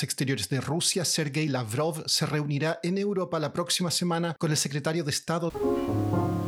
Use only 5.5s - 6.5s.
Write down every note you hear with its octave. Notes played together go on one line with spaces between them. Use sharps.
G#4
C#4 F4
G#2 D#4
F3 F4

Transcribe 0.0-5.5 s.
Exteriores de Rusia, Sergei Lavrov, se reunirá en Europa la próxima semana con el secretario de Estado